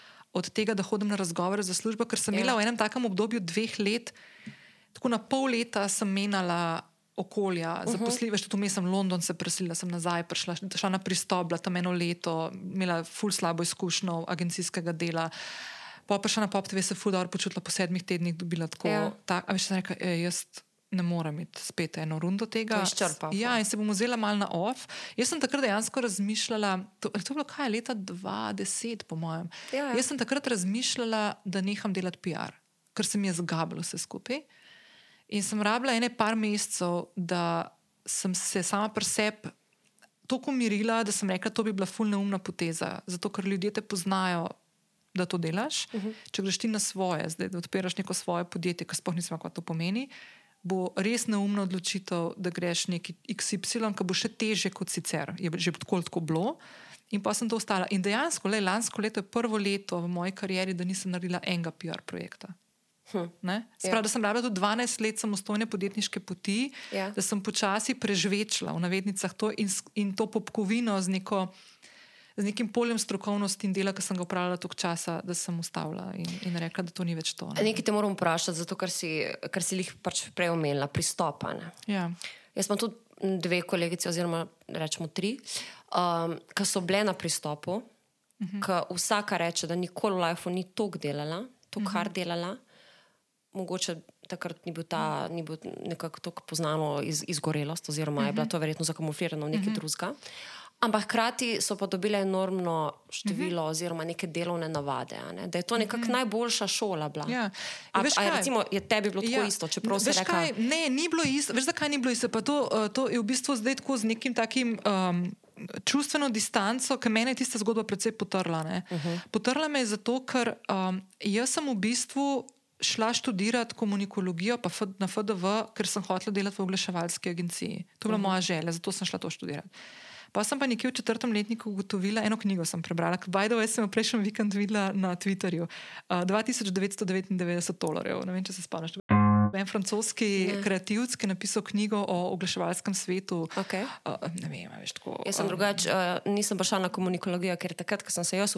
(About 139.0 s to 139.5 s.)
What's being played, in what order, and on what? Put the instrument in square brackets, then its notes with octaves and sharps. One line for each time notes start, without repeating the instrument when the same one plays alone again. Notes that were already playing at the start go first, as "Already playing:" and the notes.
[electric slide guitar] G#2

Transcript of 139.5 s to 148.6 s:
En francoski Ne. kreativc, ki je napisal knjigo o oglaševalskem svetu. Okej. Uh, ne vem, a veš tako. Jaz sem uh, drugače, uh, nisem prišla na komunikologijo, ker takrat, ko sem se jaz